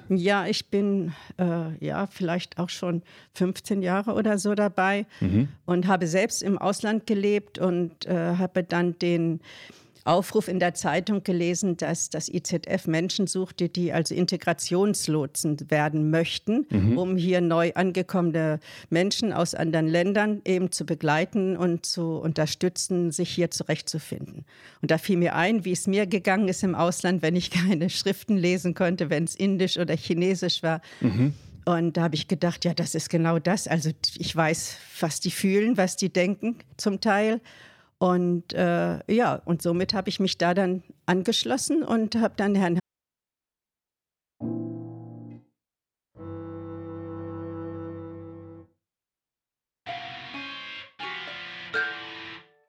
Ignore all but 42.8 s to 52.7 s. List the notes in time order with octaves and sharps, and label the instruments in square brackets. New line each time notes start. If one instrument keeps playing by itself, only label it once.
[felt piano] A#2 D3 E3 C4
[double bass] G1 E3
[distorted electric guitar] C2 B2 [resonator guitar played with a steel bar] F5 F#5
[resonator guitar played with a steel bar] C#4 [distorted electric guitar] C5 D#5
[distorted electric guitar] F3 B3 [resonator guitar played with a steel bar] F#4 G4 G#5
[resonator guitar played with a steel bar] D5
[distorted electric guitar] E3 F3 [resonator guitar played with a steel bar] A4 D5 F#5 [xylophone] F6 G6 G#6